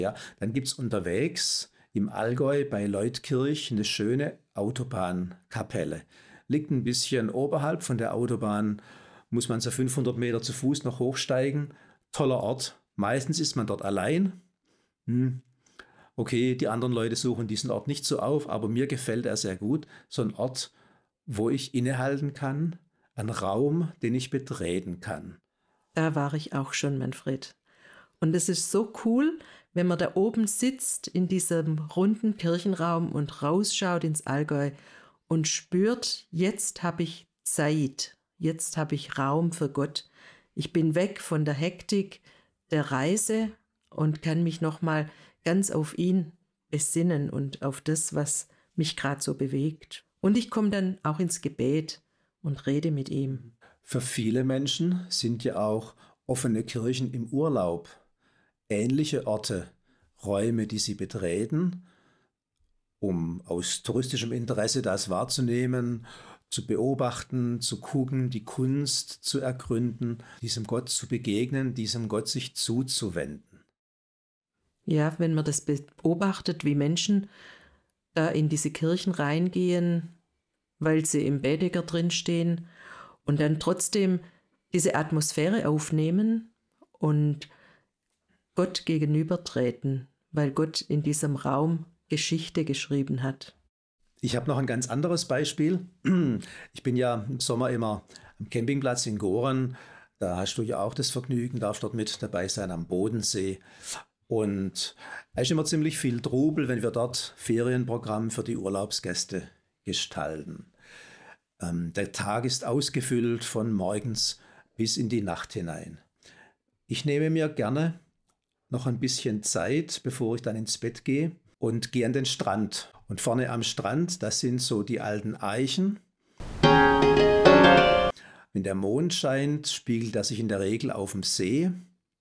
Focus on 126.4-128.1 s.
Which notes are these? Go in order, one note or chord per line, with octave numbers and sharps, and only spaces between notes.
C#4 G#4 G5 A#5
G#4
G#4 D#5
F#3 C#4 D4 F#4
C5 C#5 F5
D5